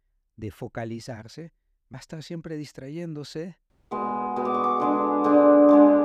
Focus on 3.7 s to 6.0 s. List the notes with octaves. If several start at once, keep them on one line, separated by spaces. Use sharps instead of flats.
B2 G#3 B3
B2 G#3 B3
D6
C#6
D6
D3 G#3 D4
D3 G#3 D4
D3 G#3 D4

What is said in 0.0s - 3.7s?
de focalizarse va a estar siempre distrayéndose